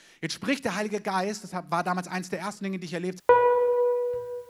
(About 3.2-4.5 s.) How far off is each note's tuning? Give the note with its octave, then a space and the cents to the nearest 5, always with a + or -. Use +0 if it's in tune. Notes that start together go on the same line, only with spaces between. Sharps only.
B4 -20